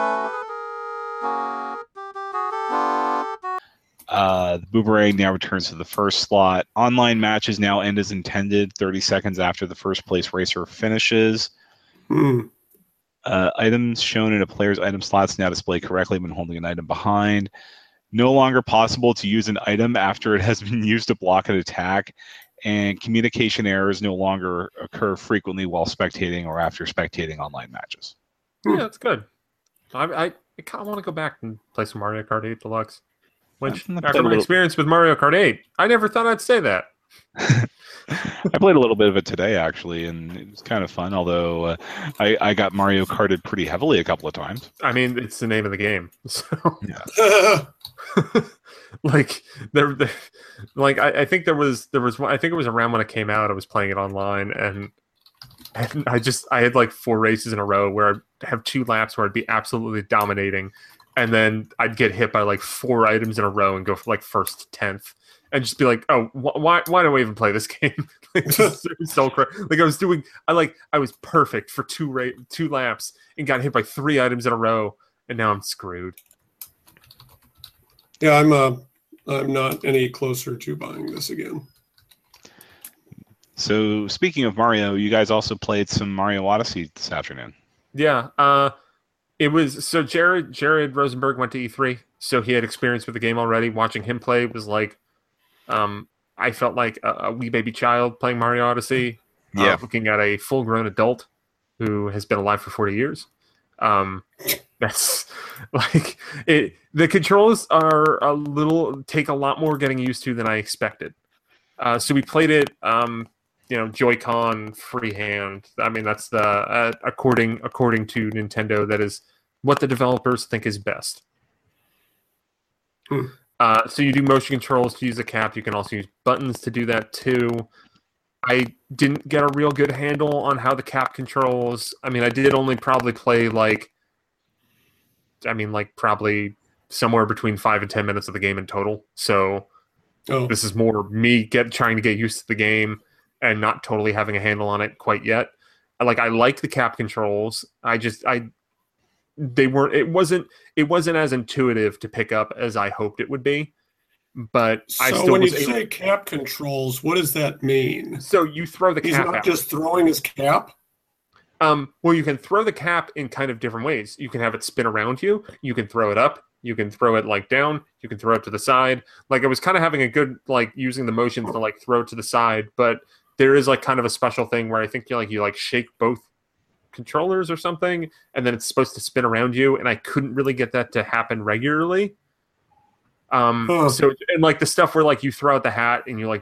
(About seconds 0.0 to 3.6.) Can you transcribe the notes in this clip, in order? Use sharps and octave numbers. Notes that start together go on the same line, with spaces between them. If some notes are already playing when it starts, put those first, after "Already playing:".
Already playing: A3 C#4 A4 B4
F#4
G4
G#4
A4
G#4 A#4
A#3 C#4 F#4
G4
G4
F#4 G#4
G4 A4
B3 D4 F4
F#4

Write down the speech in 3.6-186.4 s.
Uh, the boomerang now returns to the first slot. Online matches now end as intended, 30 seconds after the first place racer finishes. Hmm. Uh, items shown in a player's item slots now display correctly when holding an item behind. No longer possible to use an item after it has been used to block an attack, and communication errors no longer occur frequently while spectating or after spectating online matches. Hmm. Yeah, that's good. I I, I kind of want to go back and play some Mario Kart 8 Deluxe. Which, Yeah, after my little- experience with Mario Kart 8, I never thought I'd say that. I played a little bit of it today, actually, and it was kind of fun. Although uh, I, I got Mario Karted pretty heavily a couple of times. I mean, it's the name of the game. So, Hmm. like, there, there like I, I think there was there was I think it was around when it came out. I was playing it online, and, and I just I had like four races in a row where I'd have two laps where I'd be absolutely dominating, and then I'd get hit by like four items in a row and go for like first to tenth, and just be like, oh, wh- why why do I even play this game? like, so cra- like I was doing, I like I was perfect for two ra- two laps and got hit by three items in a row, and now I'm screwed. Yeah, I'm uh, I'm not any closer to buying this again. So, speaking of Mario, you guys also played some Mario Odyssey this afternoon. Yeah, uh, it was so Jared Jared Rosenberg went to E3, so he had experience with the game already. Watching him play was like, um, I felt like a, a wee baby child playing Mario Odyssey. uh, Yeah. looking at a full grown adult who has been alive for forty years. Um, that's like it. The controls are a little take a lot more getting used to than I expected. Uh, so we played it. Um, you know Joy-Con freehand. I mean that's the uh, according according to Nintendo that is what the developers think is best. Hmm. Uh, so you do motion controls to use the cap. You can also use buttons to do that too. I didn't get a real good handle on how the cap controls. I mean, I did only probably play like, I mean, like probably somewhere between five and ten minutes of the game in total. So Oh, this is more me get trying to get used to the game and not totally having a handle on it quite yet. Like I like the cap controls. I just I they weren't it wasn't it wasn't as intuitive to pick up as I hoped it would be. But I so still when you able, say cap controls, what does that mean? so you throw the He's cap not out. just throwing his cap. Um, well, you can throw the cap in kind of different ways. You can have it spin around you. You can throw it up. You can throw it like down. You can throw it to the side. Like I was kind of having a good like using the motions to like throw it to the side, but there is like kind of a special thing where I think you like you like shake both controllers or something, and then it's supposed to spin around you. And I couldn't really get that to happen regularly. Um, Huh. so and like the stuff where like you throw out the hat and you like